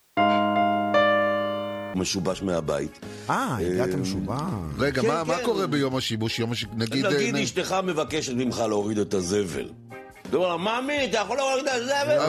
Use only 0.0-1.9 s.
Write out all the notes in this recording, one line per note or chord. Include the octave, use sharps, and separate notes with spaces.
G#2 G#3 F5
F5
D5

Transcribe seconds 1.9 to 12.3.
משובש מהבית. אה, הגעת משובח. רגע, כן, מה- מה כן. קורה ביום השיבוש? נגיד... נגיד אה, אשתך מבקשת ממך להוריד את הזבל. אתה אומר לה, מאמי, אתה יכול להוריד את הזבל? אה,